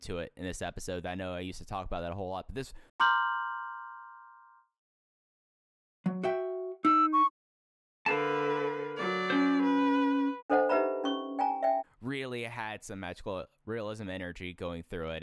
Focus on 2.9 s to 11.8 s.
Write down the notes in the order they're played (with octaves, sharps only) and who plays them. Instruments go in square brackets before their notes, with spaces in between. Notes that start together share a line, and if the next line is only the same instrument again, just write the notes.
[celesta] A#5 C6 D6 F6 G6 F#7
[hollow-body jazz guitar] F#3
F#4 E5 G5
[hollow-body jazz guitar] D#4 [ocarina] E6
[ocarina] C#6
[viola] D3 B4 [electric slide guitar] A#4 F5 A5
[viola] F#3 D5
[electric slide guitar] C#4 C5
[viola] B4
[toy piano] D4 A4 C5 D#5 F#5 A5
D#4 G4 B4 E5 A#5 B5
C#4 C#6
G5 G#5 A#5
E5 G5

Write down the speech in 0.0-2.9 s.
to it in this episode. I know I used to talk about that a whole lot, but this